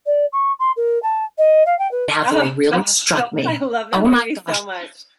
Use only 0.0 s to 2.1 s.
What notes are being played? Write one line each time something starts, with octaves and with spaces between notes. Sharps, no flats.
D5
C#6
C6
A#4
A5
D#5
F5
G5
B4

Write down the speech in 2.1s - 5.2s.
Hathaway, oh, really struck me. I love that oh my gosh. so much.